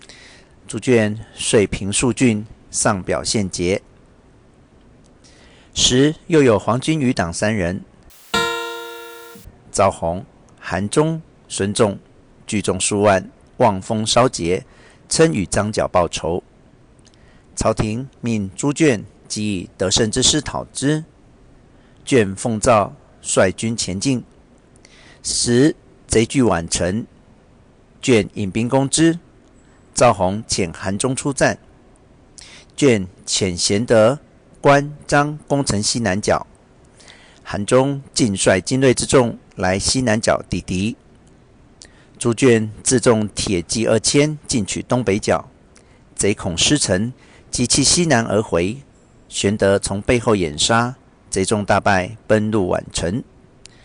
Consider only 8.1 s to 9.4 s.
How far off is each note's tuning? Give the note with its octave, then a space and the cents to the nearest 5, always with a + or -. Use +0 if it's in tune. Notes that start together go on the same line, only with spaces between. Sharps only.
F4 -35 A#4 +0